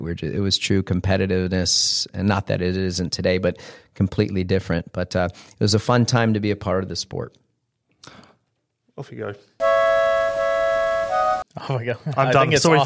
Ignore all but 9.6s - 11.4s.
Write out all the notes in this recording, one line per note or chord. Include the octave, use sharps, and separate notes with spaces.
C#5 E5
C#5 E5
D#5 F#5
F#5